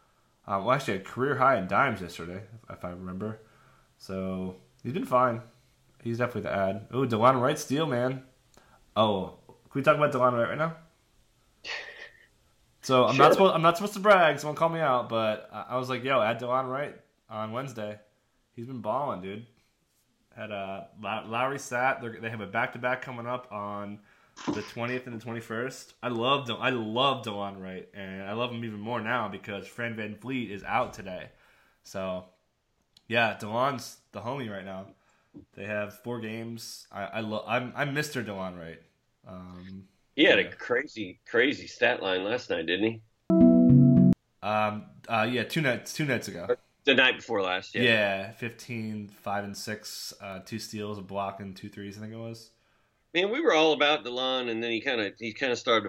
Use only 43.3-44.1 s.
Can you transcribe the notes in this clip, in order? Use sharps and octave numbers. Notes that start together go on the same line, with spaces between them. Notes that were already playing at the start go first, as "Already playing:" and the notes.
Already playing: F#3 E4 E5
B3
C#3
F#3